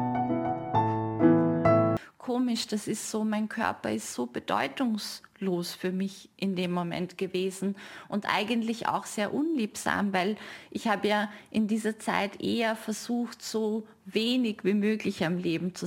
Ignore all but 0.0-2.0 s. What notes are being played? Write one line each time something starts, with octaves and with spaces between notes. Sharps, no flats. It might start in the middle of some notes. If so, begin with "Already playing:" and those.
Already playing: B2 F#5 A5
F#5
B3 E4
F#5
A2 A5
E3 B3 E4
A2 E5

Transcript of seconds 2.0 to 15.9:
komisch, das ist so, mein Körper ist so bedeutungslos für mich in dem Moment gewesen und eigentlich auch sehr unliebsam, weil ich habe ja in dieser Zeit eher versucht, so wenig wie möglich am Leben zu